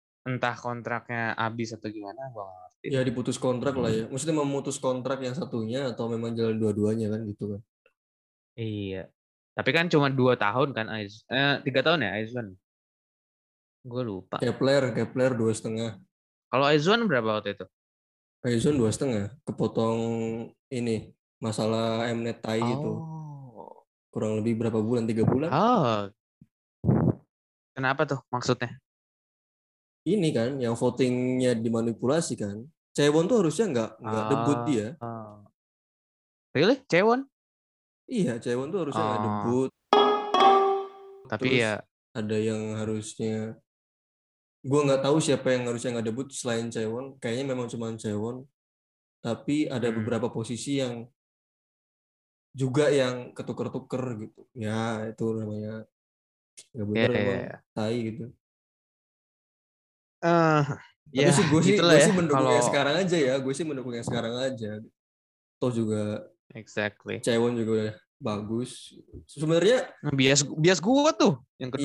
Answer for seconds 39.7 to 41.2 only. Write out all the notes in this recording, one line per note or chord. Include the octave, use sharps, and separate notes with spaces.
G#4
F#4
G4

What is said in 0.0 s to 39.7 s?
Entah kontraknya habis atau gimana gue ngerti. Ya diputus kontrak lah ya. Maksudnya memutus kontrak yang satunya atau memang jalan dua-duanya kan gitu kan. Iya tapi kan cuma dua tahun kan Aiz eh tiga tahun ya Aizwan gue lupa Kepler, Kepler dua setengah. kalau Aizwan berapa waktu itu Aizon dua setengah, kepotong ini masalah Mnet Tai itu Oh. kurang lebih berapa bulan? Tiga bulan? Oh. Kenapa tuh maksudnya? Ini kan yang votingnya dimanipulasi kan. Cewon tuh harusnya nggak nggak debut Ah. dia. Oh. Really? Cewon? Iya, Cewon tuh harusnya Oh, debut.